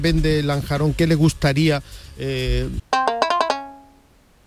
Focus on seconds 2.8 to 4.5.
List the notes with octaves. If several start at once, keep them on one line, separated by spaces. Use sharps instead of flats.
C4
A#3
E4
F4
E4
C#4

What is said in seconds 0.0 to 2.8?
vende Lanjarón? ¿Qué le gustaría, eh,